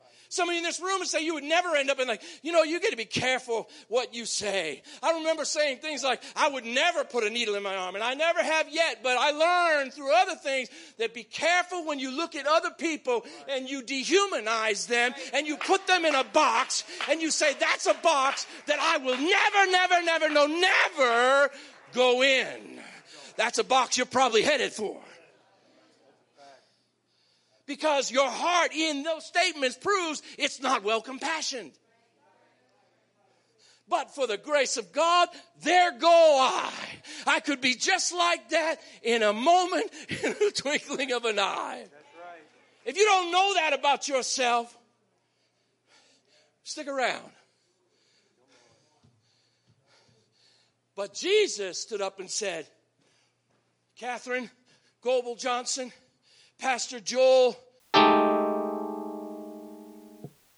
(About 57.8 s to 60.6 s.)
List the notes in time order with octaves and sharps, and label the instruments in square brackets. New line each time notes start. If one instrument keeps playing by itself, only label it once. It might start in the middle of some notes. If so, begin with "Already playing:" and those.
[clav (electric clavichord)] G#3 A3 D#4 G4 A4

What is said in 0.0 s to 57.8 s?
Some of you in this room would say you would never end up in like, you know, you got to be careful what you say. I remember saying things like, I would never put a needle in my arm, and I never have yet, but I learned through other things that be careful when you look at other people and you dehumanize them and you put them in a box and you say, that's a box that I will never, never, never, no, never go in. That's a box you're probably headed for because your heart in those statements proves it's not well compassioned. But for the grace of God, there go I. I could be just like that in a moment, in a twinkling of an eye. Right. If you don't know that about yourself, stick around. But Jesus stood up and said, Katherine Goble Johnson, Pastor Joel